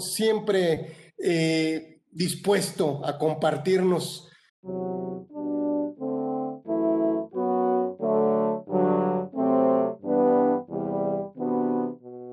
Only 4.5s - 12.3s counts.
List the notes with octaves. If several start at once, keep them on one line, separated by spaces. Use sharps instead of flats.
E2 C3 F#3
B2 G3 D4
D3 A3 C4
F#2 E3 A3 E4
F#2 F#3 B3 F#4
D3 F#3 A3
G2 D3 F#3
C3 F#3 A3 C4
G2 E3 G3 B3 D4
E2 C3 E3 G3
C3 E3 B3 D4 F#4
B2